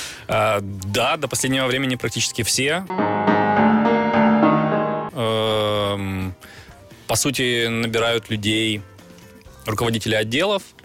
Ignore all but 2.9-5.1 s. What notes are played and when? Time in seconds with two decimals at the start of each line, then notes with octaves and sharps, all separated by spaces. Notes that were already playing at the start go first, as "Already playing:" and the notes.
Already playing: F#3
2.98 G#2
3.27 G#2
3.56 D2
3.85 A#3
4.13 D2
4.42 D#3
4.72 G#3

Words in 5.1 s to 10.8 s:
Эм, по сути, набирают людей руководители отделов.